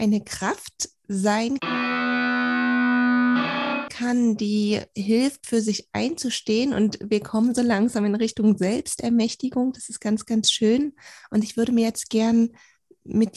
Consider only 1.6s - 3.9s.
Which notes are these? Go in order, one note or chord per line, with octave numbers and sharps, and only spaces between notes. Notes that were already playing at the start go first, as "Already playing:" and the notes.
E3 B3
C#4 D5